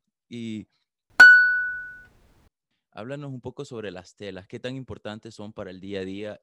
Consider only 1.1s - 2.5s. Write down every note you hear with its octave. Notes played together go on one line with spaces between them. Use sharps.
F#6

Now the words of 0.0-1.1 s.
Y